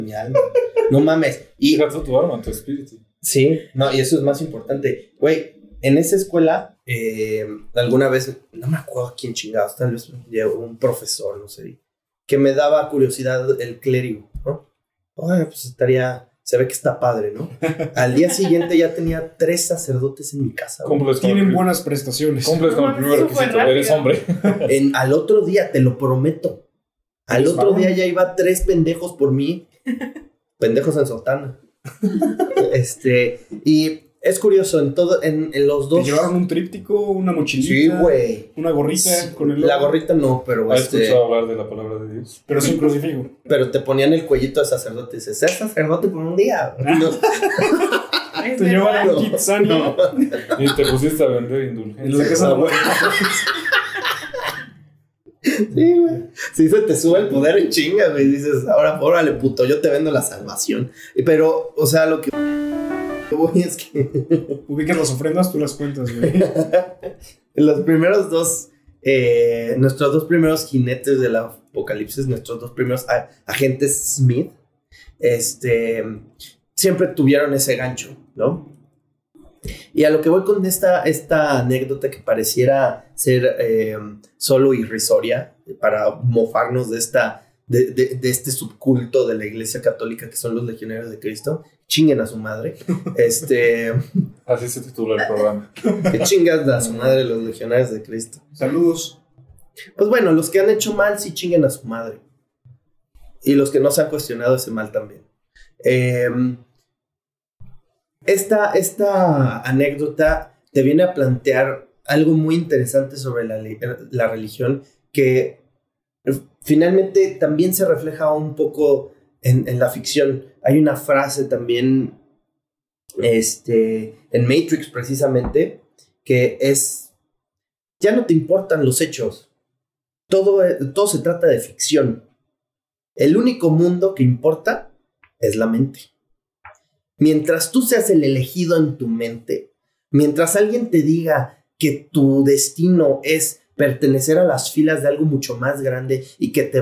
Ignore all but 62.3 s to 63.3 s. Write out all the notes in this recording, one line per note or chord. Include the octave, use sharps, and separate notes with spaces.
D4
E4
F#4
D5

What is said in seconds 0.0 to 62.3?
mi alma. No mames. Y Fíjate tu arma, tu espíritu. sí, no, y eso es más importante. Güey, en esa escuela, eh, alguna vez, no me acuerdo quién chingados, tal vez llegó un profesor, no sé, que me daba curiosidad el clérigo, ¿no? Oye, pues estaría, se ve que está padre, ¿no? Al día siguiente ya tenía tres sacerdotes en mi casa. Cumples el, Tienen buenas prestaciones. cumples con el primer requisito. Eres hombre. En, al otro día, te lo prometo. Al otro día ya iba tres pendejos por mí. pendejos en sotana. este, y es curioso, en todo, en, en los Te dos. llevaron un tríptico, una Sí, mochilita, güey. una gorrita con el La gorrita no, pero ¿Has este, escuchado hablar de la palabra de Dios? pero sin crucifijo. pero te ponían el cuellito de sacerdote y dices, ser sacerdote por un día. No, Es Te llevaron un kitsani no. Y te pusiste a vender en la indulgencias. casa de Ah. Sí, güey. Sí, se te sube el poder en chinga, güey. Dices, ahora, órale, puto, yo te vendo la salvación. Pero, o sea, lo que